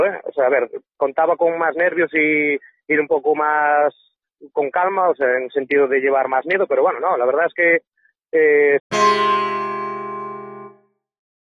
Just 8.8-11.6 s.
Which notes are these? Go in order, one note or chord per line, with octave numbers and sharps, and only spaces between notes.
C3 G#3 F4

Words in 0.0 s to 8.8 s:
¿eh? O sea, a ver, contaba con más nervios y ir un poco más con calma, o sea, en el sentido de llevar más miedo, pero bueno, no, la verdad es que eh,